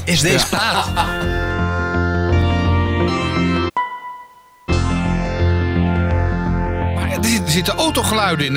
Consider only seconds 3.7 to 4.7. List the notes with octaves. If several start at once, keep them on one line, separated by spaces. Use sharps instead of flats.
B5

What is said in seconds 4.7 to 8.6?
er zit- zitten autogeluiden in.